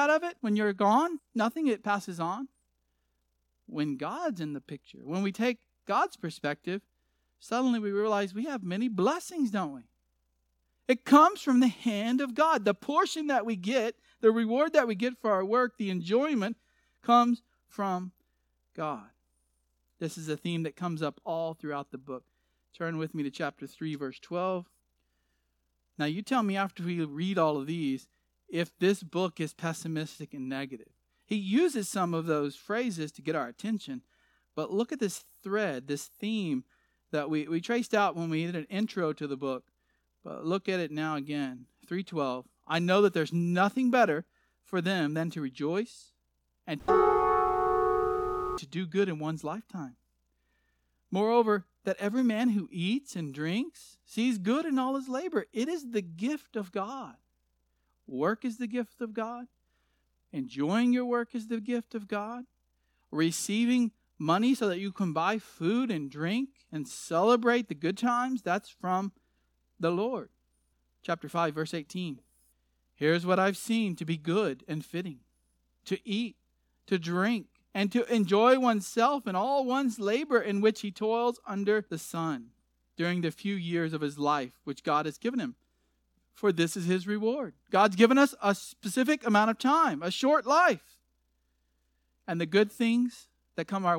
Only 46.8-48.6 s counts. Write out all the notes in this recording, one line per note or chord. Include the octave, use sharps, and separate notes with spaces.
F#4 G#4 A4